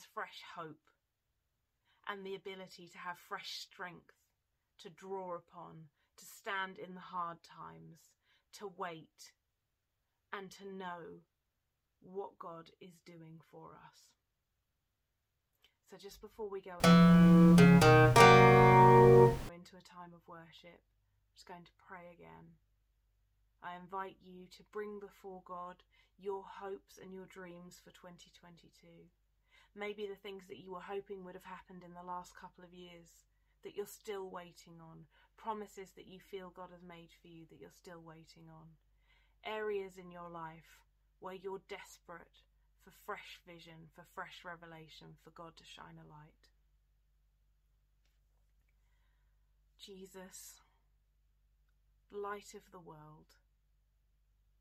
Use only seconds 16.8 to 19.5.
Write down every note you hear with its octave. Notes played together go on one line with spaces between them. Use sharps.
E3 F3
C#3
B2 D#3
C3 F#3 G3 A#3